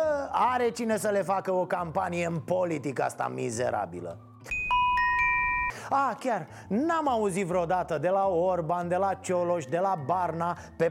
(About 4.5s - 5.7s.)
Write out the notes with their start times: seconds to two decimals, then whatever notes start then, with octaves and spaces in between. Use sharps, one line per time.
4.51 D#7
4.71 B5
4.97 A#6
5.19 D7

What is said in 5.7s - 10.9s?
a, chiar, n-am auzit vreodată de la Orban, de la Cioloș, de la Barna Pe